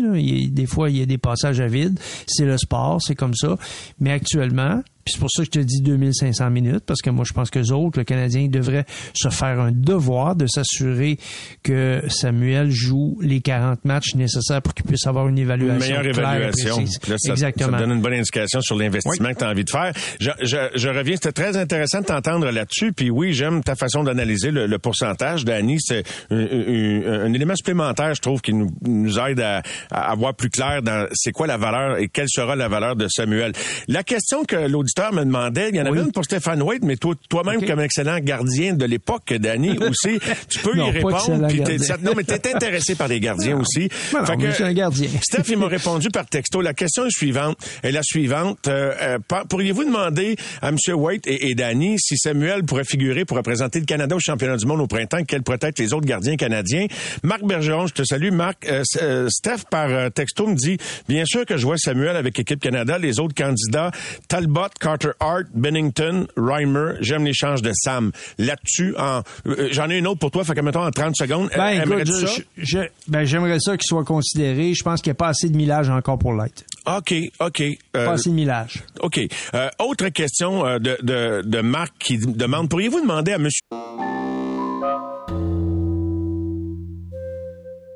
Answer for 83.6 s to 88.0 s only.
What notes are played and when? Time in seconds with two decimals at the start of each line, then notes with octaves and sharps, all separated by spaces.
83.71 A#2
83.98 C2 G5 A5 A6
84.58 B5 C6
84.81 C#5 F5 D#6
85.28 F2 E4
87.13 C5